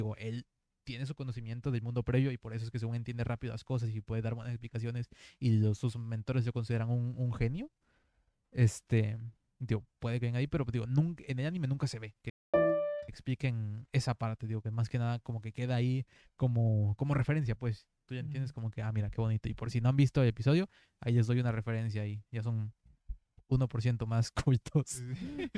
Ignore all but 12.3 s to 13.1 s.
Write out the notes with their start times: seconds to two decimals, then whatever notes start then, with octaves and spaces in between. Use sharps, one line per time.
12.54 E3 D5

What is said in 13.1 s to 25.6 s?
expliquen esa parte, digo, que más que nada como que queda ahí como, como referencia, pues. Tú ya entiendes como que, ah, mira, qué bonito. Y por si no han visto el episodio, ahí les doy una referencia ahí. Ya son 1% más cultos.